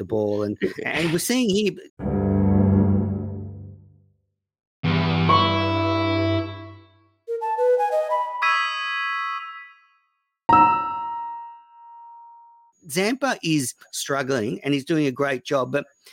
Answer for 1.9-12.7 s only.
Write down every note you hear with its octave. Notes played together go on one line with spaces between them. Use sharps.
D2 G2
E2 G2
E4 C#6
A#4
A5
B4
G#5
D#5
B5
C#6 D#6 E6 G#6 B6 D#7
A#5 E6